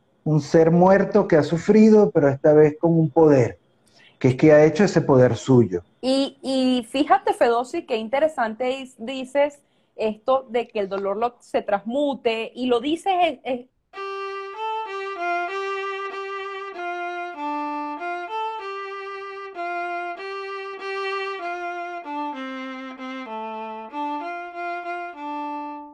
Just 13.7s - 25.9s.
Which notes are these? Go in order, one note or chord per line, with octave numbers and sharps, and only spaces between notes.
G4
A4
G4
F4
G4
G4
F4
D4
F4
A4
G4
F4
G4
G4
F4
D4
C4
C4
A3
D4
F4
F4
F4
D4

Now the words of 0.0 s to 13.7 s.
un ser muerto que ha sufrido, pero esta vez con un poder, que es que ha hecho ese poder suyo. Y, fíjate, Fedosi, qué interesante dices esto de que el dolor se transmute, y lo dices